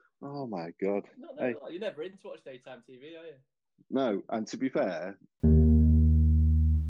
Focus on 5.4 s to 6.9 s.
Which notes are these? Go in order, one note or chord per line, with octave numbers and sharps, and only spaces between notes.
D#2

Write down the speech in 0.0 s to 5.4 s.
Oh my god! No, no, Hey. no, you're never in to watch daytime TV, are you? No, and to be fair,